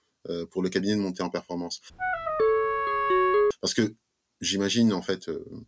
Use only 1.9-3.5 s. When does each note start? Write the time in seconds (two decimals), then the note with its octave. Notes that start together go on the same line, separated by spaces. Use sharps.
2.00 F#5
2.14 E5
2.27 D#5
2.40 A4 C#5
2.87 G#4
3.10 F#4
3.34 G#4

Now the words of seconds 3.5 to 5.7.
Parce que j'imagine en fait euh,